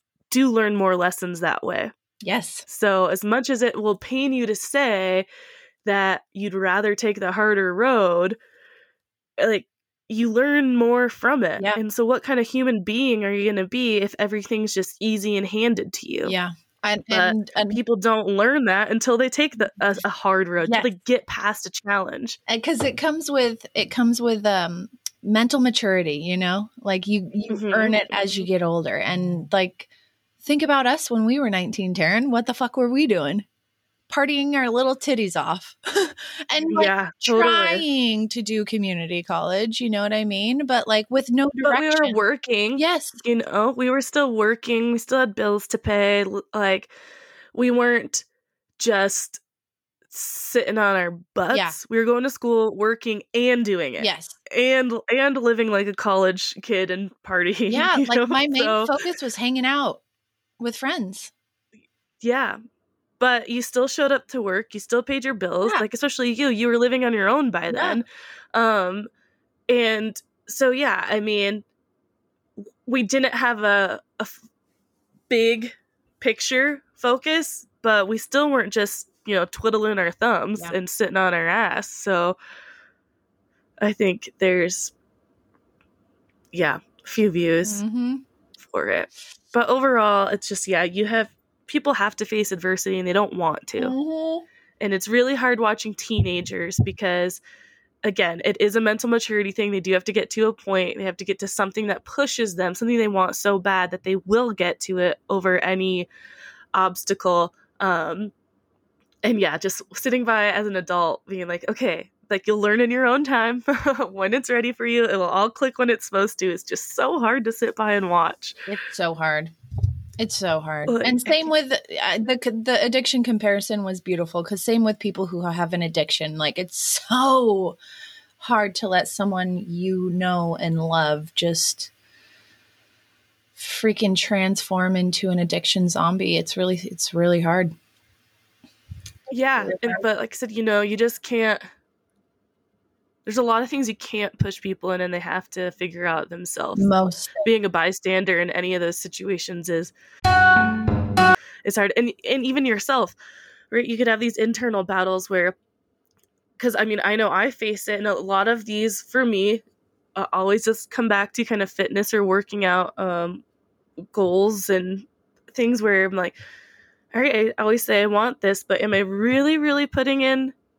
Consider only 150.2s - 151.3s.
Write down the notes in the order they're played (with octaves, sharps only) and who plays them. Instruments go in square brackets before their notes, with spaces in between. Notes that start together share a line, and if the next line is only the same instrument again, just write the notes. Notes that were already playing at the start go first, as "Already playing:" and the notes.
[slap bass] G2 [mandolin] F#4
[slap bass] A3
G2
[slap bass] F#3 [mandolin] F#4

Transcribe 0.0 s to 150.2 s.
do learn more lessons that way. Yes. So, as much as it will pain you to say that you'd rather take the harder road, like you learn more from it. Yeah. And so, what kind of human being are you going to be if everything's just easy and handed to you? Yeah. And, and, and People don't learn that until they take the, a, a hard road, Yes. they get past a challenge. because it comes with it comes with um mental maturity you know like you you Mhm. earn it as you get older and like think about us when we were 19 Tarin what the fuck were we doing partying our little titties off and like yeah, totally. trying to do community college you know what i mean but like with no But we were working. yes you know, we were still working, we still had bills to pay. Like, we weren't just sitting on our butts. Yeah. We were going to school, working, and doing it. yes And and living like a college kid and partying. yeah like know? my main So, focus was hanging out with friends yeah. But you still showed up to work. You still paid your bills. Yeah. Like especially you, you were living on your own by Yeah. then. Um, and so yeah, I mean, we didn't have a, a f- big picture focus, but we still weren't just you know twiddling our thumbs Yeah. and sitting on our ass. So I think there's yeah, a few views hmm for it. But overall, it's just yeah, you have people have to face adversity and they don't want to. Mhm. And it's really hard watching teenagers because again, it is a mental maturity thing. They do have to get to a point. They have to get to something that pushes them, something they want so bad that they will get to it over any obstacle. Um and yeah, just sitting by as an adult being like, okay, like you'll learn in your own time when it's ready for you. It will all click when it's supposed to. It's just so hard to sit by and watch. It's so hard. It's so hard. And same with uh, the the addiction comparison was beautiful because same with people who have an addiction. Like it's so hard to let someone you know and love just freaking transform into an addiction zombie. It's really it's really hard. Yeah, Really hard. but like I said, you know, you just can't. There's a lot of things you can't push people in, and they have to figure out themselves. Most Being a bystander in any of those situations is